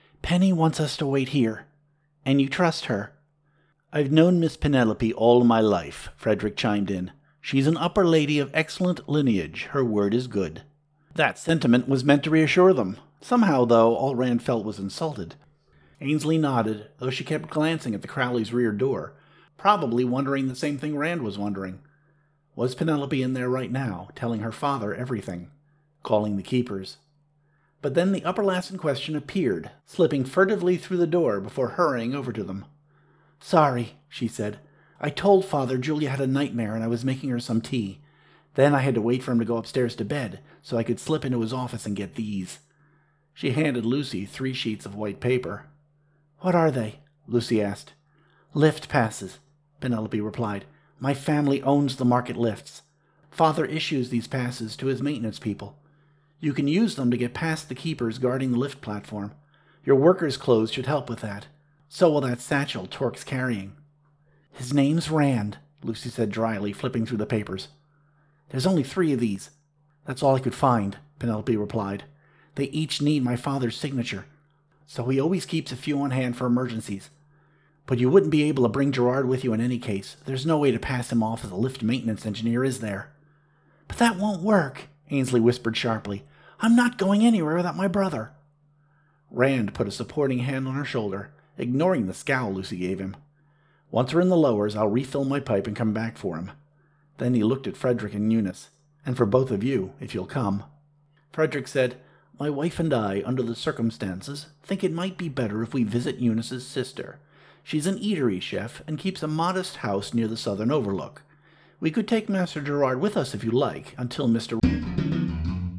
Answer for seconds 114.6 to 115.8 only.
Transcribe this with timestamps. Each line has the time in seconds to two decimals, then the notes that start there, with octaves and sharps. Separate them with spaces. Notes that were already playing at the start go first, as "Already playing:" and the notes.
114.63 D#2 A#3 C4 D4
114.82 D#1 F3
114.98 D3 E3 C#4
115.11 D3 E3 F3 B3
115.28 D#2
115.48 F2